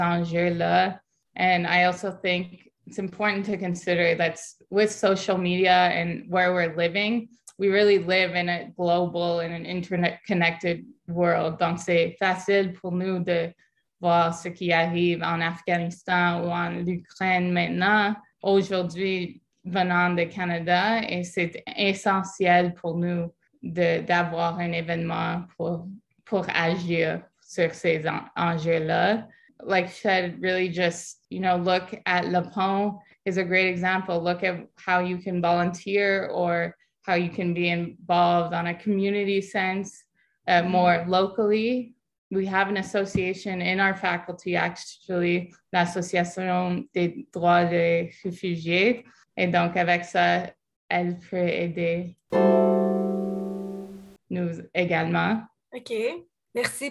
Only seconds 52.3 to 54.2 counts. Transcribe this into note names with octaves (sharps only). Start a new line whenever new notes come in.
G3 E4 F#4 A4 C5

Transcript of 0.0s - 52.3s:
enjeux-là. And I also think it's important to consider that with social media and where we're living, we really live in a global and an internet connected world. Donc, c'est facile pour nous de voir ce qui arrive en Afghanistan ou en Ukraine maintenant. Aujourd'hui, venant de Canada et c'est essentiel pour nous d'avoir un événement pour, pour agir sur ces enjeux-là. Like I said, really just, you know, look at Le Pont is a great example. Look at how you can volunteer or how you can be involved on a community sense uh, more locally. We have an association in our faculty, actually, l'Association des droits des réfugiés, Et donc, avec ça, elle peut aider